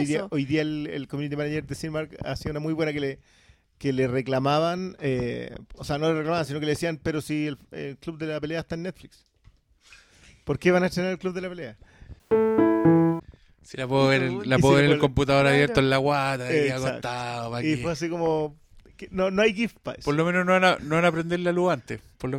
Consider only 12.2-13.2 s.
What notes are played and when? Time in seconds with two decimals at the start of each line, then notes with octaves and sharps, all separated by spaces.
12.31 A3
12.58 E4
12.85 E3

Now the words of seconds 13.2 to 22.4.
Si la puedo ver, en- la puedo ver en el computador claro. abierto en la guata, ahí acostado. ¿pa' Y fue así como, no, no hay gift para eso. Por lo menos no van, a, no van a prender la luz antes, por lo